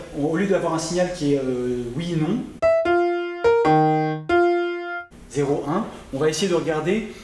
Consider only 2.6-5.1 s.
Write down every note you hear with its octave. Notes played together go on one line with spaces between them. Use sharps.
E5
F4
A#4
D#3
F4